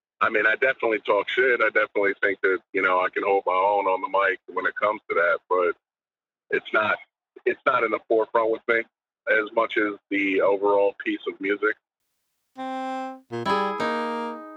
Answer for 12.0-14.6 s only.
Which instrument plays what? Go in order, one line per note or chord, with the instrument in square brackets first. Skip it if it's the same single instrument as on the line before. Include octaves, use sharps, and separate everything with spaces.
[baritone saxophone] C4
A#2
[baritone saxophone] G3 [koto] E4 G#4
[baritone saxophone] A#3 [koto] D#4